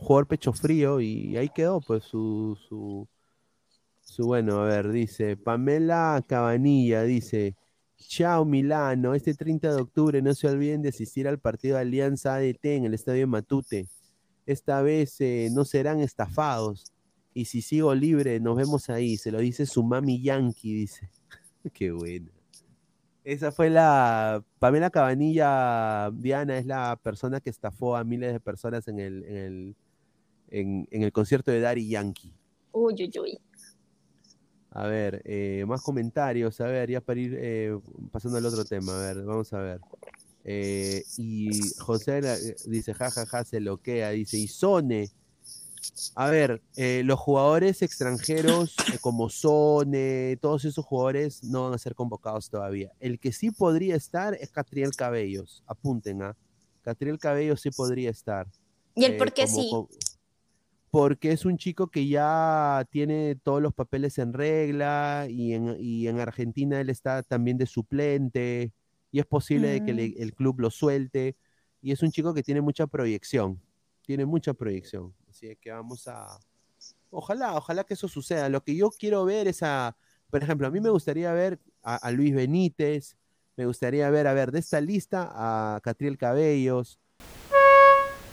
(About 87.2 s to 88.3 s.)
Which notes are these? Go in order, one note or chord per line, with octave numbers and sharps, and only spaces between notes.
C#5